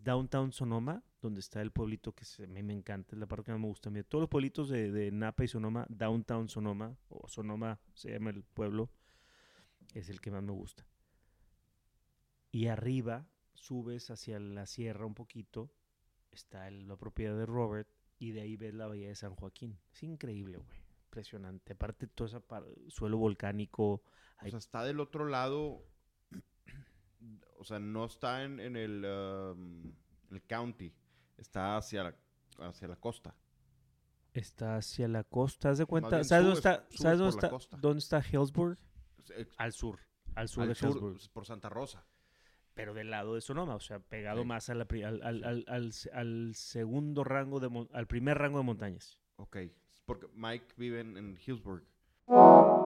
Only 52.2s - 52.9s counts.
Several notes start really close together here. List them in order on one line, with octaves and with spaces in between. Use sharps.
B3 G#3 F#3 E3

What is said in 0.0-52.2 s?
Downtown Sonoma, donde está el pueblito que se- a mí me encanta, es la parte que más me gusta. Mira, todos los pueblitos de, de Napa y Sonoma, Downtown Sonoma, o Sonoma se llama el pueblo, es el que más me gusta. Y arriba subes hacia la sierra un poquito, está el- la propiedad de Robert, y de ahí ves la bahía de San Joaquín. Es increíble, güey. Impresionante. Aparte, todo ese suelo volcánico. O sea, está del otro lado. O sea, no está en, en el, um, el county. Está hacia la, hacia la costa. Está hacia la costa. ¿Haz de cuenta? ¿Sabes, dónde está, ¿sabes dónde, está, costa. dónde está Hillsburg? Al sur. Al sur Al de sur, Hillsburg. por Santa Rosa. Pero del lado de Sonoma, o sea, pegado Sí. más a la pri- al, al- al- segundo rango de al primer rango de montañas. Ok. Porque Mike vive en, en Hillsburg.